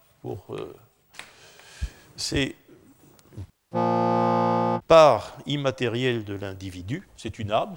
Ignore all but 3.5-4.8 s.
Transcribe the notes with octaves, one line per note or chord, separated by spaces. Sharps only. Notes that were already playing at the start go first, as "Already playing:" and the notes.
A#2 F3